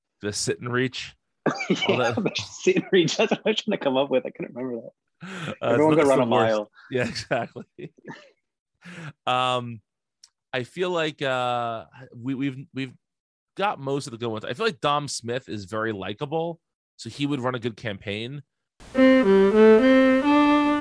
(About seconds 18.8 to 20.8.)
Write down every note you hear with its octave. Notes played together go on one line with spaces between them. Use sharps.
C4
G3
A3
C4
D4